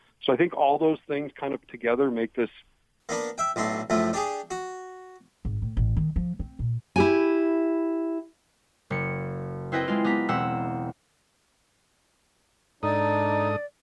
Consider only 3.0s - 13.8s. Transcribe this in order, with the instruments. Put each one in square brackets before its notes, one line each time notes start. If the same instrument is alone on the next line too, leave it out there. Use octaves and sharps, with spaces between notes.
[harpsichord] A#3 B3 D4
E5 G5
B1 A2 D4 C6
F#2 A2 F3 A3
D4 G4 G#4
F#4
[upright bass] G#1
A2
A1
D#3
F3
C4
A#2
[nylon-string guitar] E4 G4 G#5
[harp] F#1 C#7
C4 E4 B4 D#5 G5
G#3 F4
B3 G4 A#5 B6
E1 C4 F#5 E6
[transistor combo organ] G#2 A4 D#6 [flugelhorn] D4 [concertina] D#4 [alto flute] D5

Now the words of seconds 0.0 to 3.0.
so I think all those things kind of together make this